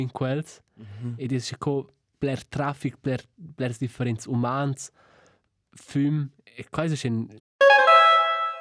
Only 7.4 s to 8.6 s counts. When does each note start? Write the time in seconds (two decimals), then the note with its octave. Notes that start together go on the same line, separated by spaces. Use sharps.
7.61 C#5
7.70 G#5
7.79 C5
7.87 E5